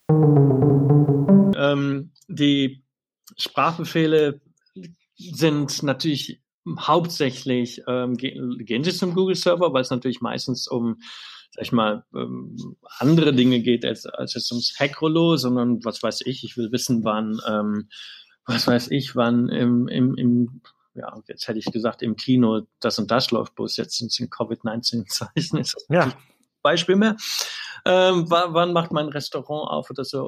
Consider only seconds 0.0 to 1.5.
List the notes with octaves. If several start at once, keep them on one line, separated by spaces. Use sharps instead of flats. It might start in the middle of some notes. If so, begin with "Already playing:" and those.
D#3
D3
C#3
C3
D3
C#3
D3
C#3
G3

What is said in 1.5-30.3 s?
Ähm, die Sprachbefehle sind natürlich hauptsächlich ähm, gehen, sie zum Google Server, weil es natürlich meistens um sag ich mal, ähm, andere Dinge geht als, als es ums Hackrollo, sondern was weiß ich, ich will wissen, wann, ähm, was weiß ich, wann im, im, im ja, jetzt hätte ich gesagt, im Kino das und das läuft, bloß jetzt sind es in Covid-19-Zeichen, ist das ja. Beispiel mehr. ähm, wann macht mein Restaurant auf oder so?